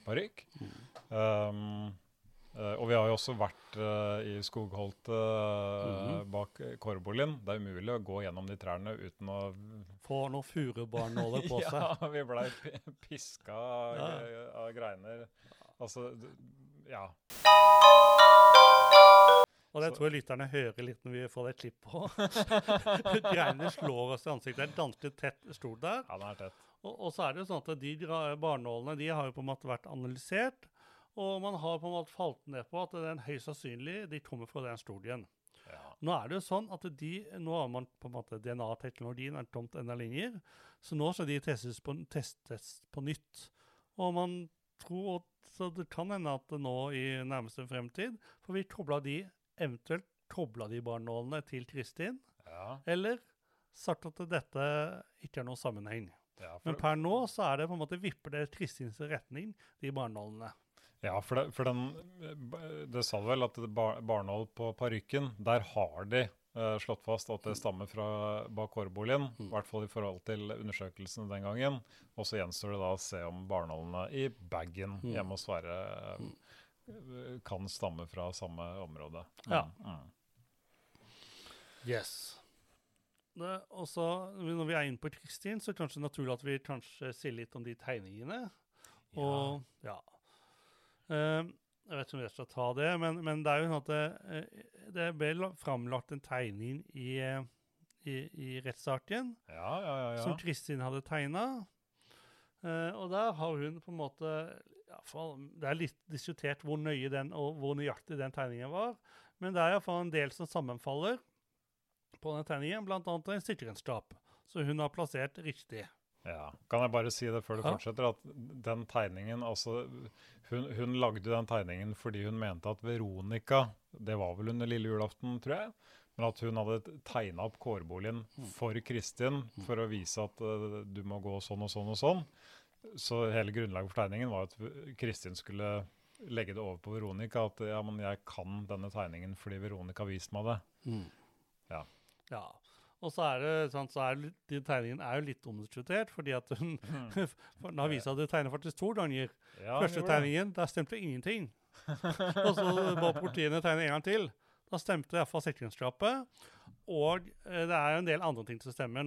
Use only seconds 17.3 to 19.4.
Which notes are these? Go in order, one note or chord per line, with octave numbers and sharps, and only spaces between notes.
D#5 G#5 B5 D#6
D5 G#5 C6 D#6
D#5 B5 D6 F6
C5 G5 C6 F6
D5 G5 B5 D6 F6
B4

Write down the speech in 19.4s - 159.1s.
Og det Så- tror jeg lytterne hører litt når vi får et klipp på. greiner slår oss i ansiktet. Det er ganske tett stol der. Ja, den er tett. Og, og så er det jo sånn at de barnålene de har jo på en måte vært analysert. Og man har på en måte falt ned på at den høyst sannsynlig de kommer fra den studien. Ja. Nå er det jo sånn at de, nå har man på en måte DNA-teknologien er tomt enda lenger, så nå skal de testes på, testes på nytt. Og man tror, så det kan hende at nå i nærmeste fremtid, for vi kobla de, eventuelt kobla de barnålene til Kristin, Ja, eller sagt at dette ikke er noen sammenheng. ja, Men per nå så er det på en måte vipper det Kristins retning, de barnålene. Ja, for, det, for den Det sa du vel, at bar, barnål på parykken, der har de uh, slått fast at det stammer fra bak hårboligen. I hvert fall i forhold til undersøkelsene den gangen. Og så gjenstår det da å se om barnålene i bagen hjemme hos Sverre uh, kan stamme fra samme område. Ja. Mm. Yes. Det, og så, når vi er inne på Kristin, så er det kanskje naturlig at vi kanskje sier litt om de tegningene. Og ja. Eh, jeg vet ikke om jeg skal ta det, men, men det er jo sånn at det, eh, det ble la- framlagt en tegning i, eh, i, i rettssaken Ja, ja, ja. ja. som Kristin hadde tegna. og der har hun på en måte for, Det er litt diskutert hvor nøye den og hvor nøyaktig den tegningen var, men det er iallfall en del som sammenfaller på den tegningen, bl.a. en sikkerhetsskap. Så hun har plassert riktig. Ja. Kan jeg bare si det før du Ja. fortsetter, at den tegningen altså hun, hun lagde den tegningen fordi hun mente at Veronica Det var vel under lille julaften, tror jeg. Men at hun hadde tegna opp kårboligen for Kristin for å vise at uh, du må gå sånn og sånn og sånn. Så hele grunnlaget for tegningen var at Kristin skulle legge det over på Veronica. At ja, men jeg kan denne tegningen fordi Veronica har vist meg det. Ja. Ja. Og så er det sånn, så er den tegningen er jo litt omdiskutert, fordi at hun for Den har vist at du tegner faktisk to ganger. Ja, Første tegningen, der stemte ingenting. og så var politiene tegnet en gang til. Da stemte iallfall sikringsskapet. Og eh, det er en del andre ting som stemmer.